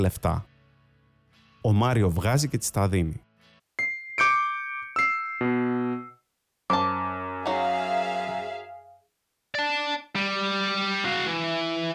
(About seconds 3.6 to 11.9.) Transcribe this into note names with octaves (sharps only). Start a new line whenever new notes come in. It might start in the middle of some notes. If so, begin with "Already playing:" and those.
C7
D6 G6 C#7 D7
E6 C7
B2
F#2 C5 A5 D6
F#3 D#4 G#4 E5 F5
D5 A5
G3
F#4 F5
E3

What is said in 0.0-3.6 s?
λεφτά. Ο Μάριο βγάζει και της τα δίνει.